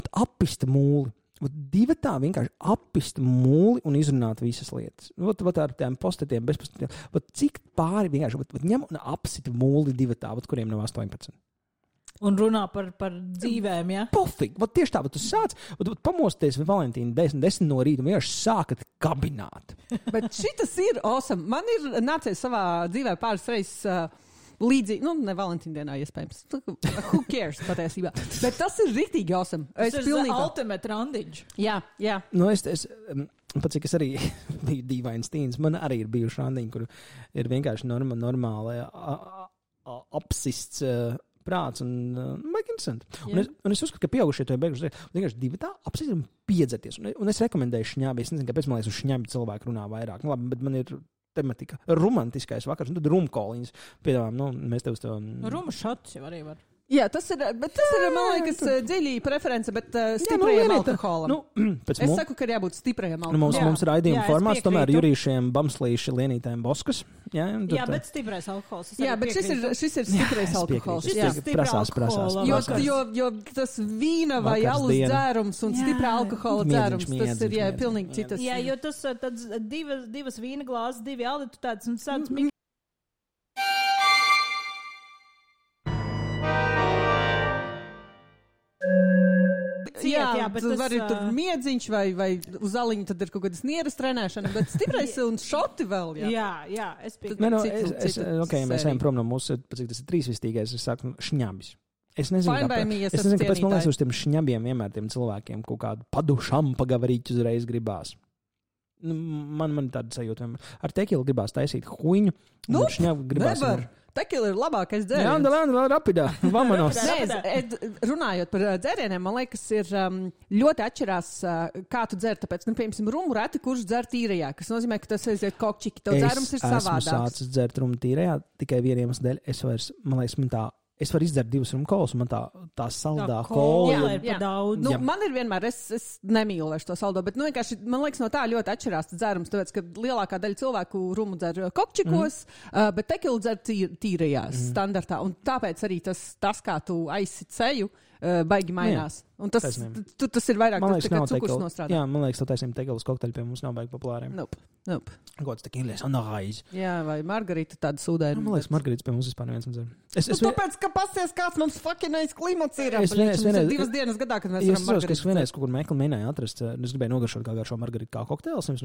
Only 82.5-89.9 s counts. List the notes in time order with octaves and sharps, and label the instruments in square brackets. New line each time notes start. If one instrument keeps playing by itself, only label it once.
[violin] G5 F6
D6 C7
[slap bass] G#1 A#2 D3 [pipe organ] B5
[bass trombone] D#3 [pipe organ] D#4 G4 B4 [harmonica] D#5 A#5
[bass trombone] A2 [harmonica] D#3 F#4 D5 [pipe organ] G4 A#4 A#5
[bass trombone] F2 [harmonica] D5
[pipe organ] F#3 C5 C#5